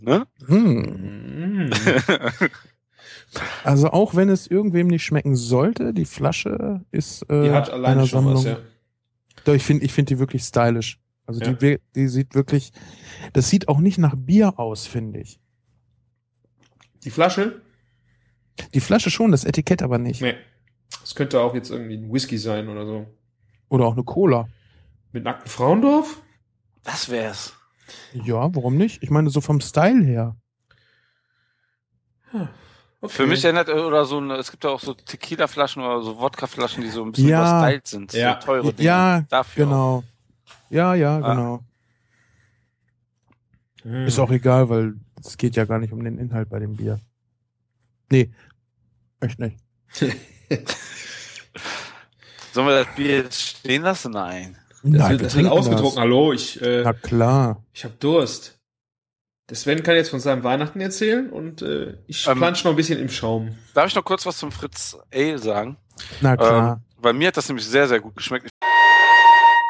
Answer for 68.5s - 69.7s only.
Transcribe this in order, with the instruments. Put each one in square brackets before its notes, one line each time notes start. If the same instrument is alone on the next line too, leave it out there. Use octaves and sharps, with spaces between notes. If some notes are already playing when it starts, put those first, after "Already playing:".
[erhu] A#5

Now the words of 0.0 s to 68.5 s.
ne? Hm. Also auch wenn es irgendwem nicht schmecken sollte, die Flasche ist äh, Die hat alleine einer schon Sammlung. was, ja. Doch, ich finde ich finde die wirklich stylisch. Also Ja. die, die sieht wirklich, das sieht auch nicht nach Bier aus, finde ich. Die Flasche? Die Flasche schon, das Etikett aber nicht. Nee. Das könnte auch jetzt irgendwie ein Whisky sein oder so. Oder auch eine Cola. Mit nackten Frauendorf? Das wär's. Ja, warum nicht? Ich meine, so vom Style her. Okay. Für mich erinnert oder so eine, es gibt ja auch so Tequila-Flaschen oder so Wodka-Flaschen, die so ein bisschen Ja. überstylt sind. Ja. So teure Dinge. Ja, Dafür auch. Genau. Ja, ja, Ah. genau. Hm. Ist auch egal, weil es geht ja gar nicht um den Inhalt bei dem Bier. Nee, echt nicht. Sollen wir das Bier jetzt stehen lassen? Nein. Das Nein, wird, wir das wird ausgetrunken. Hallo, ich, äh, Na klar. ich habe Durst. Der Sven kann jetzt von seinem Weihnachten erzählen und äh, ich Ähm, plansch noch ein bisschen im Schaum. Darf ich noch kurz was zum Fritz Ale sagen? Na klar. Ähm, bei mir hat das nämlich sehr, sehr gut geschmeckt.